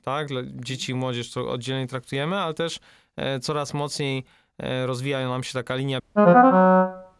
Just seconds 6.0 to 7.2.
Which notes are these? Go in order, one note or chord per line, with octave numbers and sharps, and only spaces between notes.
G#3
F3
B3
C4
F#3